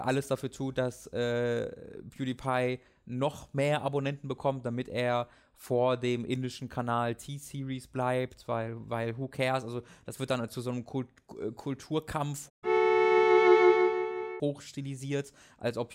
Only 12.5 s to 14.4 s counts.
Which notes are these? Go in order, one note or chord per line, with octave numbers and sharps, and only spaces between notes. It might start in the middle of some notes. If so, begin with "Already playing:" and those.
F#4 A4